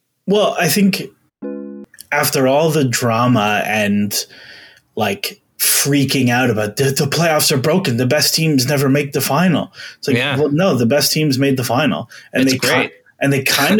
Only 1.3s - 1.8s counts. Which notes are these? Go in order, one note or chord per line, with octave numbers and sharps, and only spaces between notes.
G#3 C#4 F4 B4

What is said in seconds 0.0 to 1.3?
Well, I think